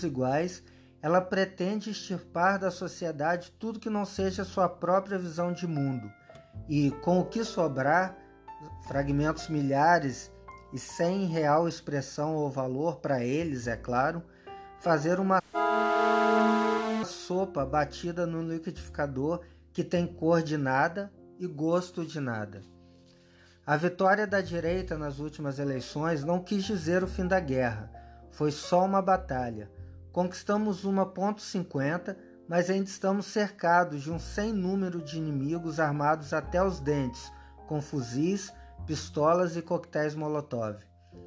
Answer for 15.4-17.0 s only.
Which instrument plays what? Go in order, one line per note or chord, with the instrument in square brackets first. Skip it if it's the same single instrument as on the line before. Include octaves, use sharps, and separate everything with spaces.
[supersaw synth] A3 [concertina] E4 G#4 F5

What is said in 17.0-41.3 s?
sopa batida no liquidificador que tem cor de nada e gosto de nada. A vitória da direita nas últimas eleições não quis dizer o fim da guerra, foi só uma batalha. Conquistamos uma ponto .50, mas ainda estamos cercados de um sem número de inimigos armados até os dentes, com fuzis, pistolas e coquetéis Molotov.